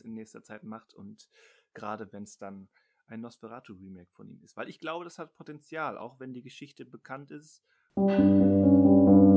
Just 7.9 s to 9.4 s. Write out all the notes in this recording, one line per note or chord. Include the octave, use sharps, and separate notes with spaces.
G3
G2
G2
C#4
G3
G2